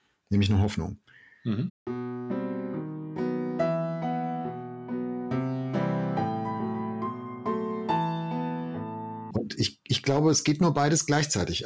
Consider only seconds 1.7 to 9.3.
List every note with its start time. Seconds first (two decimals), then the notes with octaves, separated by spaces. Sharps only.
1.87 B2
2.30 G3 C4
2.73 D#3
3.16 F#3 B3
3.59 E3 E5
4.02 B3 F#5
4.45 B2
4.88 F#3 B3
5.31 C3
5.73 E3 G3 C4
6.17 A2 G5
6.45 B5
6.60 F#3 A3
6.74 B5
7.02 B2 C6
7.45 F#3 A3 C6
7.89 E3 A5
8.31 B3
8.74 A2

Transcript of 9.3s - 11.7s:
Und ich, ich glaube, es geht nur beides gleichzeitig.